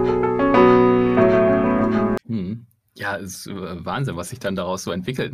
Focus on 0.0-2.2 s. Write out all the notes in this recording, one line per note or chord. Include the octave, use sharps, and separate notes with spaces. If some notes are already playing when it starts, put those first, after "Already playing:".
Already playing: B2 F#3 G#4
A4
A4
C#4
B2 F#3 B3
A2 F#3 A3
A3
C#4
B3
A2 F#3 A3
G#3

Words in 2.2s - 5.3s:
Hm. Ja, ist äh, Wahnsinn, was sich dann daraus so entwickelt.